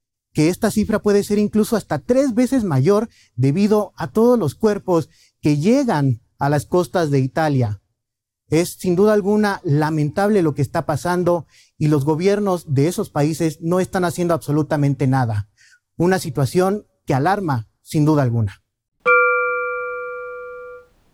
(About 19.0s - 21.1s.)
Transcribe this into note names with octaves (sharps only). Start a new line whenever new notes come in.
B4 D6 F6 D7